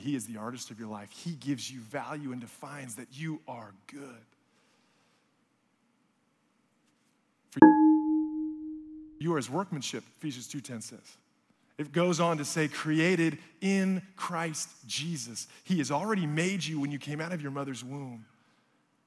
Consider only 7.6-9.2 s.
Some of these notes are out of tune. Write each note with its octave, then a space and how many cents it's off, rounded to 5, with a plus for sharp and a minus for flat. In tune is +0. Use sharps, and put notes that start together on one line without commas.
D#4 -5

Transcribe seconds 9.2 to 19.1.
you are His workmanship, Ephesians 2.10 says. It goes on to say, created in Christ Jesus. He has already made you when you came out of your mother's womb.